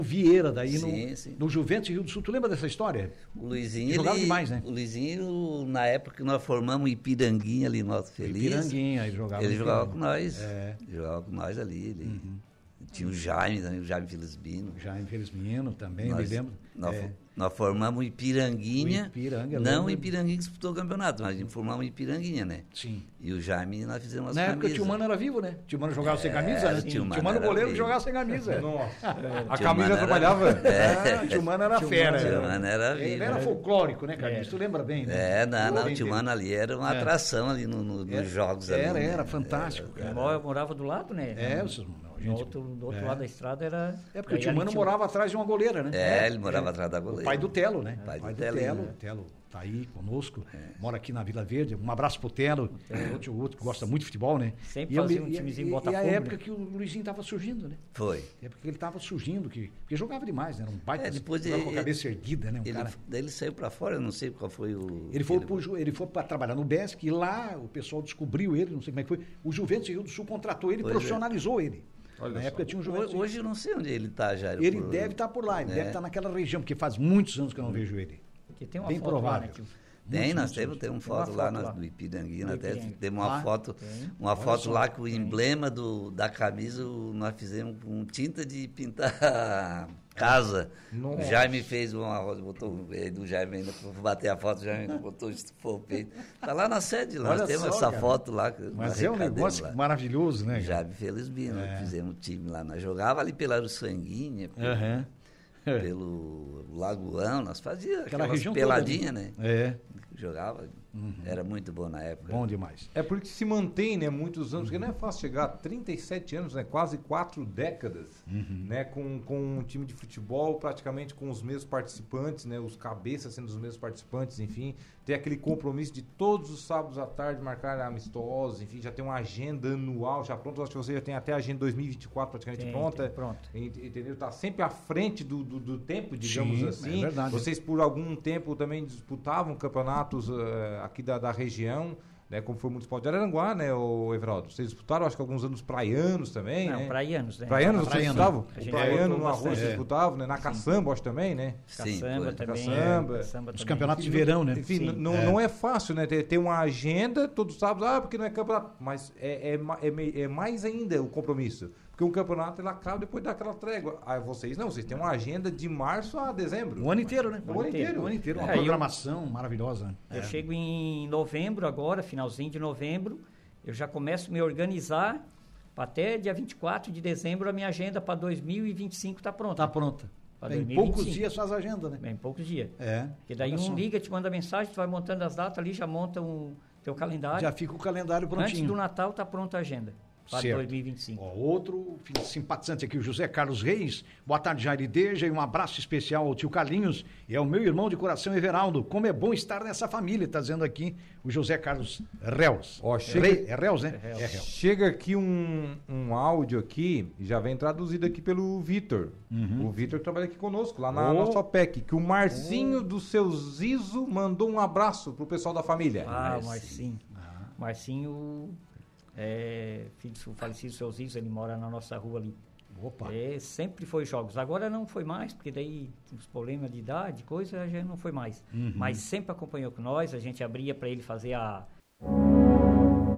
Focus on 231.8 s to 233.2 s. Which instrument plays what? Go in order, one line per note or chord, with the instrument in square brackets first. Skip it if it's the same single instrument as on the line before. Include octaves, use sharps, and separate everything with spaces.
[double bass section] D2 G2 D3 G#3 B3 C#4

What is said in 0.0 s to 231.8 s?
Vieira daí Sim, no, sim. no Juventus Rio do Sul. Tu lembra dessa história? O Luizinho. Jogava ele- demais, né? O Luizinho, na época que nós formamos Ipiranguinha ali, nosso feliz. Piranguinha, ele jogava. Ele jogava com nós. É. Ele jogava com nós ali. Ele... Tinha o Jaime também, o Jaime Felizbino. Já infelizmente também, nós, me lembro. Nós, É, nós formamos o Ipiranguinha. O Ipiranga, eu não o Ipiranguinha que disputou o campeonato, mas formamos o Ipiranguinha, né? sim. E o Jaime nós fizemos as Na época o camisas. tio Mano era vivo, né? Tio Mano jogava sem É, camisa, né? tio Tio Mano Mano era goleiro que vivo. jogava sem camisa. Nossa. a Tio camisa Mano era- trabalhava. É, tio Mano era Tio fera. Mano- né? Tio Mano era Ele vivo. era folclórico, né, Carlinhos? É. Tu lembra bem, né? É, não, não, o tio. Mano ali era uma É. atração ali no, no- nos jogos Era, ali. né? era, fantástico, Eu cara. mora- morava do lado, né? É, No gente, outro, do outro é. lado da estrada era. É porque o daí tio ali Mano tinha- morava atrás de uma goleira, né? É, ele morava atrás da goleira. O pai do Telo, né? Pai do do Telinho, Telo. né? O Telo tá aí conosco, mora aqui na Vila Verde. Um abraço pro Telo, outro, outro que gosta muito de futebol, né? Sempre E eu fazia me- um e- timezinho e, e Botafogo, a época né? que o Luizinho tava surgindo, né? Foi. É porque ele tava surgindo, que, porque jogava demais, né? Era um baita É, depois jogava com a ele- cabeça erguida, né? Um Ele, cara. daí ele saiu pra fora, eu não sei qual foi o. Ele foi, ele- pro ele foi para trabalhar no Besc e lá o pessoal descobriu ele, não sei como é que foi. O Juventus Rio do Sul contratou ele e é. profissionalizou ele. Olha Na só. época tinha um Juventus. Hoje, eu não sei onde ele tá já. ele por- deve estar por lá, ele É. deve estar naquela região, porque faz muitos anos que eu não vejo ele. Porque tem uma Bem foto provável. lá, né, tio? Tem, nós temos, tem uma foto lá foto lá. do Ipiranguinha, Do até temos uma foto, uma foto lá com o emblema do, da camisa, nós fizemos com tinta de pintar casa. Nossa. O Jaime fez uma rosa, botou ele do Jaime ainda, bater a foto, o Jaime ainda botou, estufou o peito. Tá lá na sede, lá, nós temos essa cara. foto lá. Mas é um negócio lá. maravilhoso, né? cara? Jaime Felizbino, É. fizemos time lá. Nós jogava ali pela Sanguinha, Aham. Pelo Lagoão, nós fazíamos Aquela aquelas região peladinhas, né? É, Jogava, era muito bom na época. bom demais. É porque se mantém, né, muitos anos, porque não é fácil chegar a 37 anos, né, quase quatro décadas, né, com, com um time de futebol praticamente com os mesmos participantes, né, os cabeças sendo os mesmos participantes, enfim, ter aquele compromisso de todos os sábados à tarde marcar amistosos, enfim, já tem uma agenda anual já pronta, acho que você já tem até a agenda 2024 praticamente Tem, pronta, tem, pronto. Ent- entendeu? Tá sempre à frente do, do, do tempo, digamos Sim, assim. é verdade. Vocês por algum tempo também disputavam campeonatos eh, aqui da, da região, né? Como foi o Municipal de Araranguá, né, o Everaldo? Vocês disputaram, acho que alguns anos praianos também, Não, né? praianos, né? Praianos, vocês disputavam? Gente Praiano no arroz vocês disputavam, né? Na caçamba, acho também, né? Sim, Caçamba foi. também. Caçamba. caçamba Os também. campeonatos de verão, né? Enfim, Sim. n- não, não é fácil, né? Ter, ter uma agenda todos os sábados, ah, porque não é campeonato. Mas é, é, é, é mais ainda o compromisso. Porque um campeonato ele acaba depois daquela trégua. Aí vocês não, vocês têm uma agenda de março a dezembro. O ano inteiro, né? O ano inteiro. O ano inteiro. Uma É, eu- programação maravilhosa. né? Eu chego em novembro agora, finalzinho de novembro, eu já começo a me organizar para até dia 24 de dezembro a minha agenda para 2025 está pronta. Tá pronta. Em 2025. poucos dias faz a agenda, né? Em poucos dias. É. Porque daí um liga, te manda mensagem, tu vai montando as datas ali, já monta um teu calendário. Já fica o calendário Antes prontinho. do Natal tá pronta a agenda para Certo. 2025. Ó, outro filho simpatizante aqui, o José Carlos Reis. Boa tarde, Jair Deja, e um abraço especial ao tio Carlinhos e ao meu irmão de coração, Everaldo. Como é bom estar nessa família, tá dizendo aqui o José Carlos Reus. Ó, chega- Rei- é Reus, né? É Reus. É Reus. Chega aqui um, um áudio aqui, e já vem traduzido aqui pelo Vitor. O Vitor trabalha aqui conosco, lá na Oh. nossa OPEC, que o Marcinho do seu Zizo mandou um abraço pro pessoal da família. Ah, o Marcinho. Marcinho. Marcinho, é, filho do falecido seu Zizo, ele mora na nossa rua ali. Opa. É, sempre foi jogos. Agora não foi mais, porque daí os problemas de idade, coisa, a gente não foi mais. Uhum. Mas sempre acompanhou com nós, a gente abria para ele fazer a,